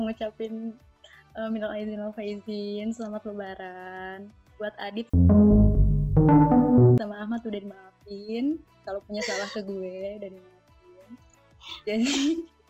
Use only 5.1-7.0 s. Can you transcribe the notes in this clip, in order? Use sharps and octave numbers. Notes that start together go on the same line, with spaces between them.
F2
G#3
G#1
G1
D#3
D4
B3
B2